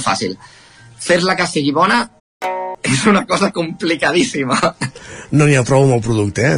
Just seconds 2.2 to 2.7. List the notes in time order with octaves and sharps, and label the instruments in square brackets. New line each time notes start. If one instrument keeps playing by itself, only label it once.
[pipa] B2 F#3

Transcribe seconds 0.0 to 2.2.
fàcil fer-la que sigui bona